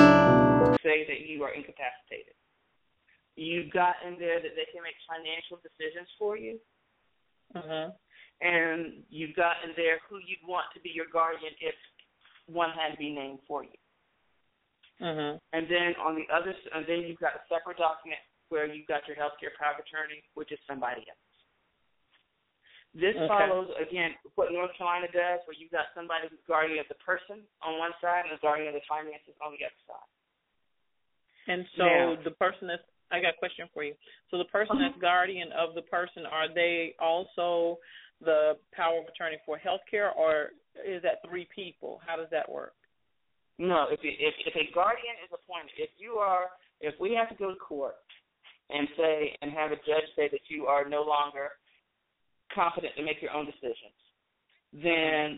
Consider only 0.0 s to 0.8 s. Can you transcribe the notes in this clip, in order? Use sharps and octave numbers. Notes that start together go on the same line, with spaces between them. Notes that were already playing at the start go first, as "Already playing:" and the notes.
Already playing: C#2 F#3 D4 E4
B2
B3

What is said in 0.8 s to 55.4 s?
say that you are incapacitated. You've got in there that they can make financial decisions for you. Uh-huh. And you've got in there who you'd want to be your guardian if one had to be named for you. Uh-huh. And then on the other, and then you've got a separate document where you've got your healthcare power of attorney, which is somebody else. This okay. follows, again, what North Carolina does, where you've got somebody who's guardian of the person on one side and a guardian of the finances on the other side. And so now, the person that's, I got a question for you. So the person uh-huh. that's guardian of the person, are they also the power of attorney for health care, or is that three people? How does that work? No, if, if if a guardian is appointed, if you are, if we have to go to court and say and have a judge say that you are no longer competent to make your own decisions. Then